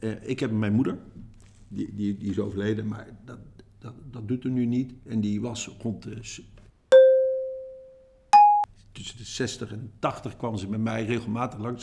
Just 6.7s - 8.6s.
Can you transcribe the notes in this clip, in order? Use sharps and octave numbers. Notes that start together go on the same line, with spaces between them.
C5
G#5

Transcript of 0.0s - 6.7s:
Eh, ik heb mijn moeder, die, die, die is overleden, maar dat, dat, dat doet er nu niet. En die was rond de,